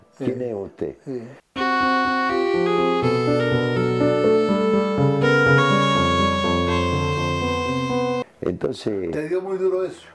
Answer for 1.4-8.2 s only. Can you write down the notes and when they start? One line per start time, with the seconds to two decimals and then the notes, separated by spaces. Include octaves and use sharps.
1.56 C4 F#4
1.81 C4
2.05 C4
2.29 F4 G4
2.54 F3
2.66 G#4
2.78 C4
3.02 B2 A4
3.27 D4
3.40 A#4
3.51 B2
3.76 F#3 A4
4.00 D4
4.24 A3
4.49 G3
4.73 G3
4.98 C#3
5.21 B3 A#4
5.46 C#3
5.58 C#5
5.70 G3
5.95 F2
6.19 G3
6.44 F2
6.68 F2 C5
6.92 D3
7.17 F2
7.41 B3
7.66 C3
7.90 B3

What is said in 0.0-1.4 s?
¿Quién es usted? Sí.